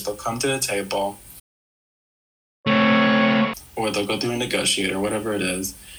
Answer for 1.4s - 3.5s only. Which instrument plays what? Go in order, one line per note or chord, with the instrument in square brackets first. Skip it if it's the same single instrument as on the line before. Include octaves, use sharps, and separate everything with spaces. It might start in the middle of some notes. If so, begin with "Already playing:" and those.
[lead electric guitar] A3 C4 [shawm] C#5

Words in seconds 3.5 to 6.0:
or they'll go through a negotiator, whatever it is,